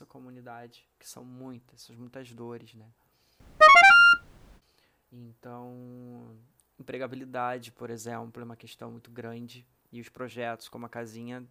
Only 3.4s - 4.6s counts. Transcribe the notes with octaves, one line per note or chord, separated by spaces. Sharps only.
D#5
C#6
F5
G5
F6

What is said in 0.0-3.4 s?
comunidade, que são muitas, são muitas dores, né?